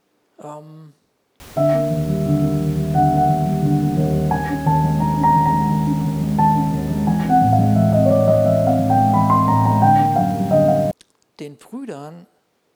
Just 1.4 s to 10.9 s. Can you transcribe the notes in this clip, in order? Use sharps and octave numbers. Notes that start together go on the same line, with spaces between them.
D3 E5
A#3
D#2
G3
D3
A#3
D#2
G3
D3 F#5
A#3
F#5
D#2
G3
D3
A#3
D#2
G3
D#3 G#5
C#4
D#2 A5
G#3
D#3 A#5
C#4
A#5
D#2
A#5
G#3
D#3
C#4
D#2
G#3
D#3 A5
C#4
D#2
G#3
E3 G#5
C4 F#5
A2
F5
G#3
E3 E5
C4 D#5
C#5
A2 D5
G#3 D#5
E3 E5
C4
F5
A2
G5
G#3
E3 B5
C4 C6
A2 A#5
G#3 A#5
D3 G5
A#3
F#2 F5
G3
D3 D#5
A#3 F5